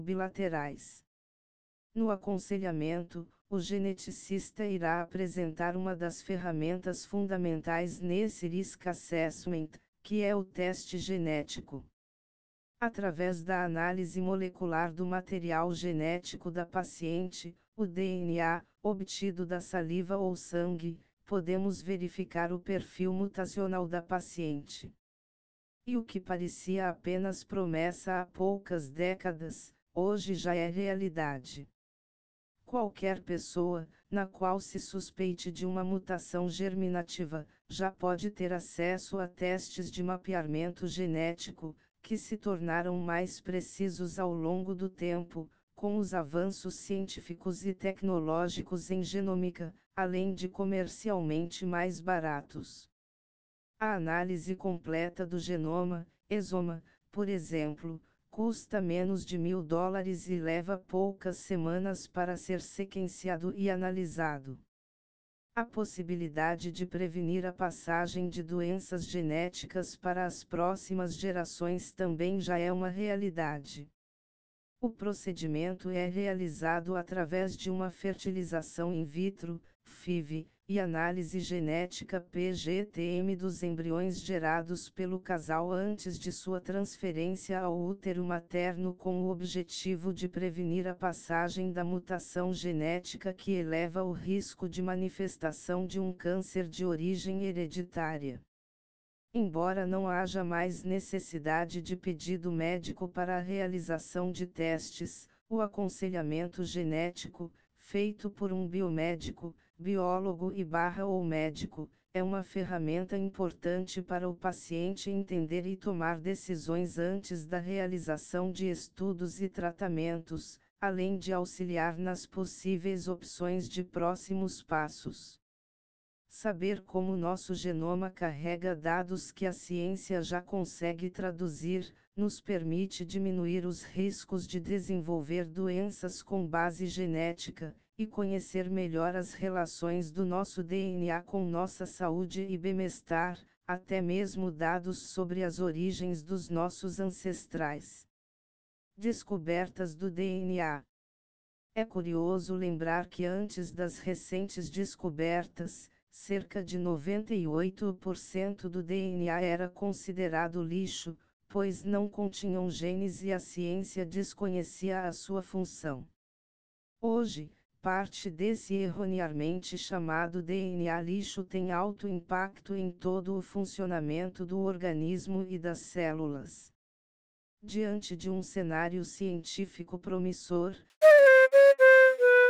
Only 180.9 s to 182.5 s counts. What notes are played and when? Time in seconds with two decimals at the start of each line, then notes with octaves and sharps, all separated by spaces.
181.02 D#5
181.11 D5
181.19 C#5
181.27 C5
181.53 C#5
181.79 C5
182.19 B4